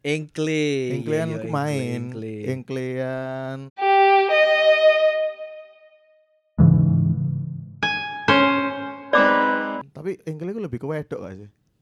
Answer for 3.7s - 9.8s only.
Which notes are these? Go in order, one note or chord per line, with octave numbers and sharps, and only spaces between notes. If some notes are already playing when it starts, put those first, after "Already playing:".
G4
D#5
G#2 C#3 E3 G#3
G#5
C#4 C5
G#3 C4 D#4 B4 D5 D6